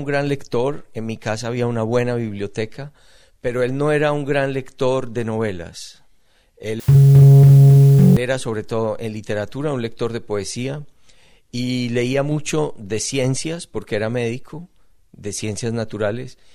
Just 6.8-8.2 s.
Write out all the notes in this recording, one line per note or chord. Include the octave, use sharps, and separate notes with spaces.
C#3
C#3
C#3
C#3
F#3